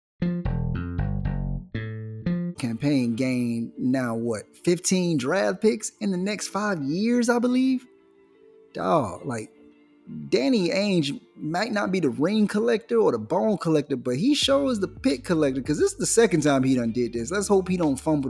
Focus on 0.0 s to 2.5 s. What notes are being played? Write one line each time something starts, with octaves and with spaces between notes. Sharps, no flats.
F3
E1
F2
G1
F#1
A2
F3